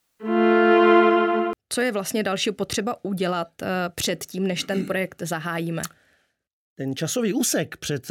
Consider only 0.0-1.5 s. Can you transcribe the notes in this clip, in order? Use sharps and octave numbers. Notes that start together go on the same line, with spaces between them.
A3 F4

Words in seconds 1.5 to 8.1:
Co je vlastně další potřeba udělat eh, před tím, než ten projekt zahájíme? Ten časový úsek před